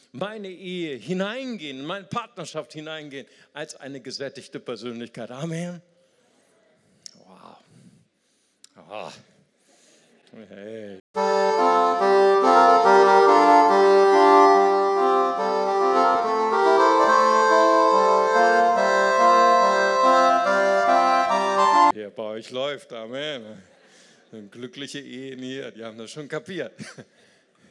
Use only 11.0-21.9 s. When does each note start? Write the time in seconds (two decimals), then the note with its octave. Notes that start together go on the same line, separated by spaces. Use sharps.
11.16 G3 A4
11.58 C4 F4
12.00 G3 G4
12.42 C4 F4 A4
12.55 A#4
12.68 A4
12.85 G3 G4 A#4
13.06 G4 A#4
13.27 D4 F4 A4
13.48 A4
13.69 G3 G4
14.12 D4 F4
14.54 G3
14.96 C4 F4
15.38 G3 A4
15.67 G4
15.80 C4 F4
15.95 A4
16.03 A#4
16.13 A4
16.23 A3 A4
16.51 G4 A#4
16.65 E4
16.79 A4 C5
16.99 D5
17.08 A3 A4 C5
17.50 E4
17.93 G3
18.34 A#3 F4
18.76 G3 C5 E5
19.19 A#3 F4
19.61 G3
20.03 C4 F4
20.45 G3 D5 F5
20.87 C4 F4 E5 G5
21.30 G3 A#5 D6
21.58 A5 C6
21.73 D4 F4